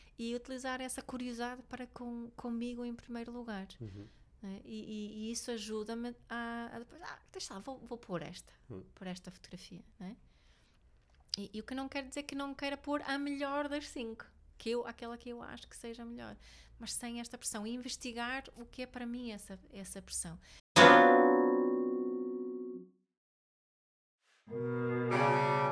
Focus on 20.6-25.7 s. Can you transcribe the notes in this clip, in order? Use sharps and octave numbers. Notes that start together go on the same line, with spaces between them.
F#3 B3 C4 D4 F4
B2 A#4
C#3 G3 A5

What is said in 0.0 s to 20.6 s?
E utilizar essa curiosidade para com, comigo em primeiro lugar. não é? E, e- e isso ajuda-me a, a depois, ah, deixa lá, vou, vou pôr esta, pôr esta fotografia. não é? E, e o que não quer dizer que não queira pôr a melhor das cinco, que eu, aquela que eu acho que seja a melhor, mas sem esta pressão. E investigar o que é para mim essa, essa pressão.